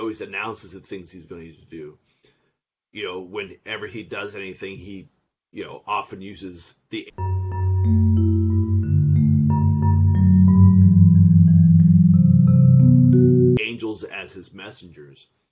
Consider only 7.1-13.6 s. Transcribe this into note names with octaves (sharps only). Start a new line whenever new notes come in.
F#2
F#2
A3
E4
G2
D3
A3
F#2
F#2
F#3
G2
E3
E3
E3
F#3
C3
C3
B3
F#4